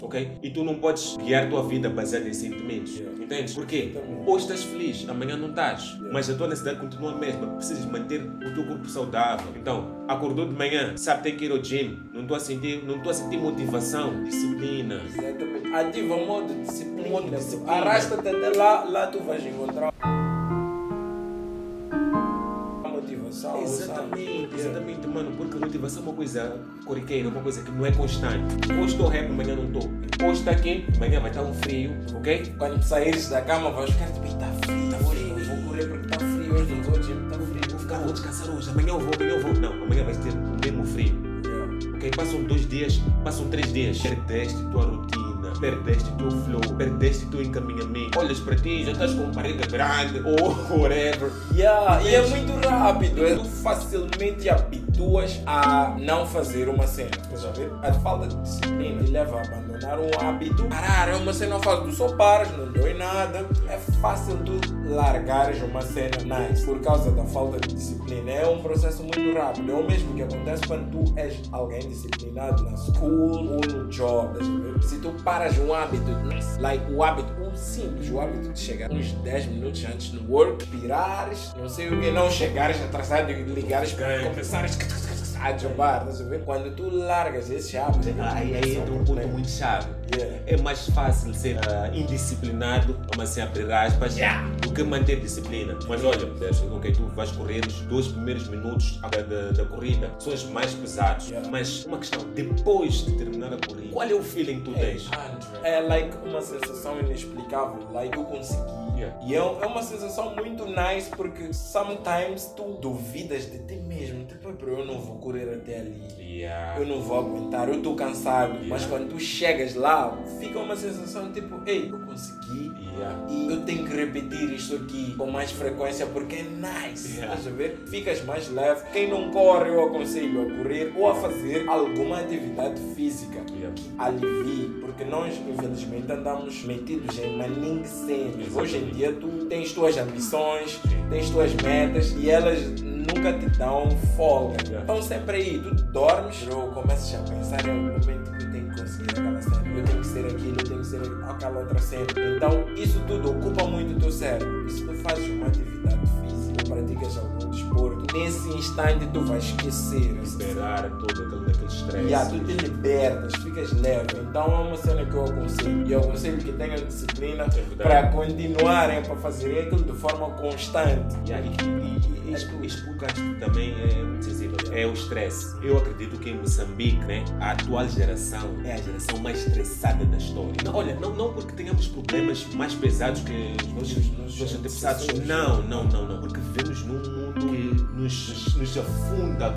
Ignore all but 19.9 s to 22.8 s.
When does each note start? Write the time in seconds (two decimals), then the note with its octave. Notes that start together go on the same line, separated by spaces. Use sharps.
20.00 E1 A5 D#6 F#6 A6 B6
20.50 F4
20.90 G#3
21.91 D4 D#4 G6
22.12 G#3 A#3 C6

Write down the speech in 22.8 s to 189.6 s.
a motivação. Exatamente, sabe? exatamente, mano, porque a motivação é uma coisa corriqueira, uma coisa que não é constante. Hoje estou rap, amanhã não estou. Hoje está quente, amanhã vai estar um frio, ok? Quando saíres da cama vais ficar tipo, está frio, tá frio, eu vou correr porque está frio, hoje não vou gym, está frio. Vou ficar, vou descansar hoje, amanhã eu vou, amanhã eu vou. Não, amanhã vais ter o mesmo frio, Yeah. ok? Passam dois dias, passam três dias, perdeste tua rotina, perdeste teu flow, perdeste teu encaminhamento. Olhas para ti, já estás com barriga grande ou whatever. Yeah, e é muito rápido, é- tu facilmente habituas a não fazer uma cena. Estás a ver? A falta de disciplina te leva a abandonar um hábito. Parar, é uma cena não faz, tu só paras, não dói nada. É fácil tu largares uma cena nice por causa da falta de disciplina. É um processo muito rápido. É o mesmo que acontece quando tu és alguém disciplinado na school ou no job. estás a ver? Se tu paras um hábito, like o hábito, o simples, o hábito de chegar uns 10 minutos antes no work, pirares, não sei o que, não chegares atrasado e ligares começares a jobar, estás a ver? Quando tu largas esse hábito, Aí, aí entra um ponto muito chave. Yeah. É mais fácil ser ah, indisciplinado, vamos assim abrir aspas, do que manter disciplina. Mas olha, ok, tu vais correr os dois primeiros minutos da, da, da corrida, são os mais pesados. Yeah. Mas uma questão, depois de terminar a corrida, qual é o feeling que tu tens? É like uma sensação inexplicável, like eu consegui. Yeah. E é, é uma sensação muito nice porque sometimes tu duvidas de ti mesmo, tipo, "Bro, eu não vou correr até ali. Yeah. Eu não vou aguentar, eu estou cansado. Mas quando tu chegas lá, fica uma sensação tipo, ei, eu consegui. Yeah. E eu tenho que repetir isto aqui com mais frequência porque é nice. Yeah. Estás a ver? Ficas mais leve. Quem não corre, eu aconselho a correr ou a fazer alguma atividade física Yeah. que alivie. Porque nós, infelizmente, andamos metidos em maningues Hoje em dia, tu tens tuas ambições, tens tuas metas e elas nunca te dão folga. Estão sempre aí. Tu dormes, bro, começas a pensar em algum momento que conseguir aquela cena. Eu tenho que ser aquilo, eu tenho que ser aquela outra cena. Então, isso tudo ocupa muito o teu cérebro. E se tu fazes uma atividade física, praticas algum desporto, nesse instante tu vais esquecer. Liberar todo aquele, aquele stress. e ah, tu te libertas, ficas leve. Então é uma cena que eu aconselho. E eu aconselho que tenham disciplina verdade. para continuarem para fazerem aquilo de forma constante. Yeah, e, e, e, isto, isto que tocaste também é muito sensível. É o stress. Eu acredito que em Moçambique, né, a atual geração é a geração mais estressada da história. Não, olha, não, não porque tenhamos problemas mais pesados que os nossos, antepassados. Não, não, não, não. Porque vivemos num mundo que nos, nos, afunda